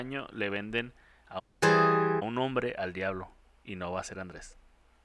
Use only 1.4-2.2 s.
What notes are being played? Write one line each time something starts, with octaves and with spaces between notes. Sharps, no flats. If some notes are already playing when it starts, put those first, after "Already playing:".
E3 G3 G#4 C5 D#5